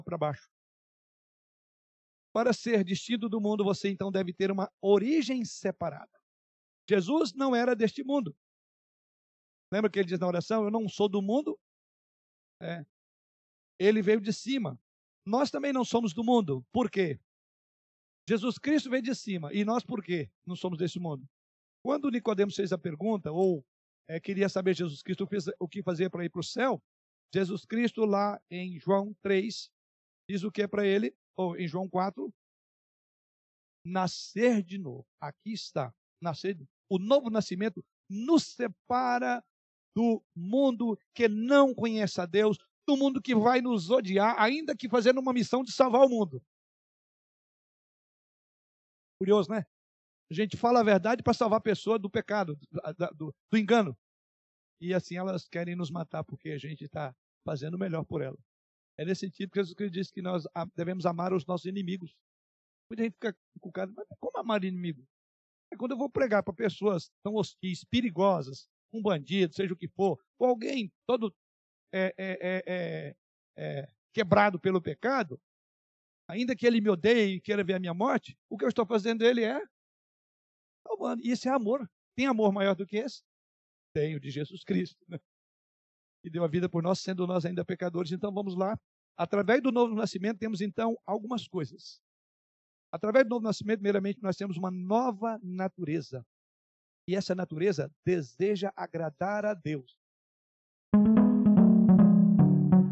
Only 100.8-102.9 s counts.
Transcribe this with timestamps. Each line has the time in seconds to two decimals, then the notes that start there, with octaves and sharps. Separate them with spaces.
100.94 G#3
101.05 A3
101.17 G#3 B3
101.46 G#3
101.57 F#3 A3
101.89 F#3
101.99 F3 G#3
102.39 D3 F#3
102.72 F#3